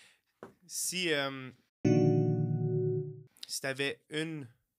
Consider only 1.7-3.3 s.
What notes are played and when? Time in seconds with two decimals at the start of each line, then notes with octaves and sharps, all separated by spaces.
1.85 A#2 D3 D#3 F3 F#4